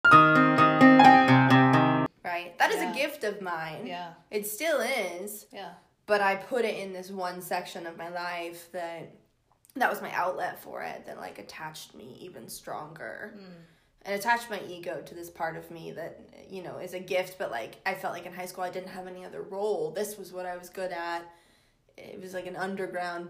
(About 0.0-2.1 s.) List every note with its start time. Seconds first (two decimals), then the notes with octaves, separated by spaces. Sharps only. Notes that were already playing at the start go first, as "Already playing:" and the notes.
0.05 F6
0.11 D#3 D#6
0.35 C4
0.58 D#3 D#6
0.81 C4
0.99 G#5
1.04 C4 G5
1.28 C3
1.50 C3
1.73 D#3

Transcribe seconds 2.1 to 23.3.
right? That is Yeah. a gift of mine. Yeah. It still is, Yeah. but I put it in this one section of my life that that was my outlet for it that like attached me even stronger. Hmm. And attached my ego to this part of me that you know is a gift, but like I felt like in high school I didn't have any other role. This was what I was good at. It was like an underground